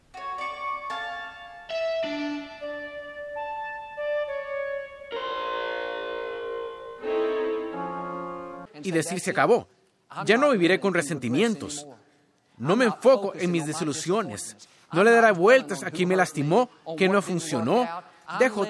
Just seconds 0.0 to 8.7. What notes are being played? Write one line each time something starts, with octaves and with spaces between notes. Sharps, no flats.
F#4 C#5
D5 C#6
F5 G#5 A5
E5
D4
D5
A5
D5
C#5
A#4 C5
C4 D#4 E4 A4 C#5
F3 C#4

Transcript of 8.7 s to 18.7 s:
y decir se acabó. Ya no viviré con resentimientos. No me enfoco en mis desilusiones. No le daré vueltas a quien me lastimó, que no funcionó. Dejo